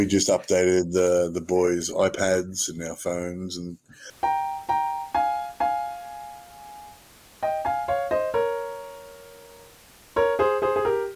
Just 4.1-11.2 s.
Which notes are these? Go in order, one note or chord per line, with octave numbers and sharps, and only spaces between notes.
G5 A#5
G5 A#5
F5 G#5
F5 G#5
D#5 G5
F5 G#5
C#5 F5
C5 D#5
A#4 C#5
A#4 C#5
G#4 C5
G#4 C5
G#4
G4 A#4